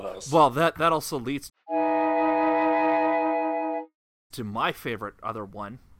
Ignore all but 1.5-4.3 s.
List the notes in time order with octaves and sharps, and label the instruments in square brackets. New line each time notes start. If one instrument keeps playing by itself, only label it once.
[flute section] D#4 B4 E5 G#5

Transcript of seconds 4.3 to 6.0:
to my favorite other one,